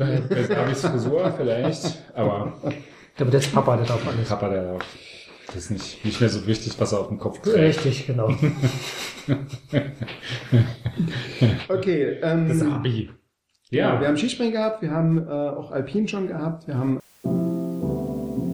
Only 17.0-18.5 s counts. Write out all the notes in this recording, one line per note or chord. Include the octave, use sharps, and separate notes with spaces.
C3 F3 C4 E4 G4
D2 C3 G3 B3
C3 F3 C4